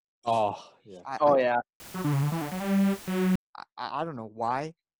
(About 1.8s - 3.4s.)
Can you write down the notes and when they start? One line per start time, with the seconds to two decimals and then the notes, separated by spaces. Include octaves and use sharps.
1.94 F#3
2.04 D3
2.13 C#3
2.22 D3
2.32 E3
2.41 D3
2.51 F#3
2.60 G3
3.07 F#3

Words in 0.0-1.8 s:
Oh yeah. I, Oh I, yeah,